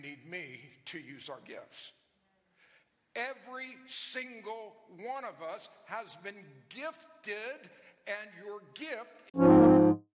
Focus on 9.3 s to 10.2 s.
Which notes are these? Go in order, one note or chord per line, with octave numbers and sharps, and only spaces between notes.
G#2 F3 C#4
C4
A#3
C4